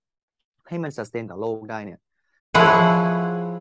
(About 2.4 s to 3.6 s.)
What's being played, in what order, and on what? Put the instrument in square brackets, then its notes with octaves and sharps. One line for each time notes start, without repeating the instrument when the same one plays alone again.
[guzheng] F3 E4 G#4 C#5 F#5 G#5